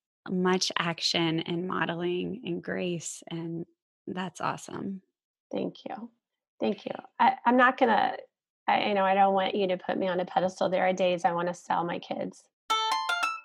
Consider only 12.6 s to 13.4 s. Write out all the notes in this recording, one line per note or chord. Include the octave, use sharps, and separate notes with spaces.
A4
C6
F5
E6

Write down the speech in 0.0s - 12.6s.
much action and modeling and grace and that's awesome. Thank you Thank you. I, am not gonna. I you know I don't want you to put me on a pedestal. There are days I want to sell my kids.